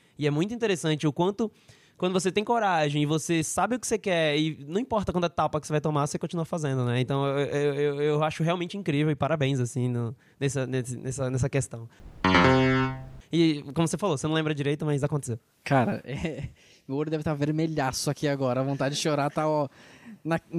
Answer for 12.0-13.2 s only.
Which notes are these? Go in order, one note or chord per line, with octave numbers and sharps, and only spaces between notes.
F#2
F2
C3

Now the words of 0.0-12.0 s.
E é muito interessante o quanto. Quando você tem coragem e você sabe o que você quer, e não importa quanta etapa que você vai tomar, você continua fazendo, né? Então eu, eu, eu- acho realmente incrível e parabéns, assim, no- nessa, nessa, nessa questão.